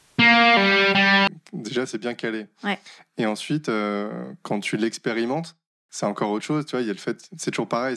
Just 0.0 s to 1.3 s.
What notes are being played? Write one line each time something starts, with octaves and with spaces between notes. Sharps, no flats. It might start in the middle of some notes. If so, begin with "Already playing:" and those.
A#3
G3
G3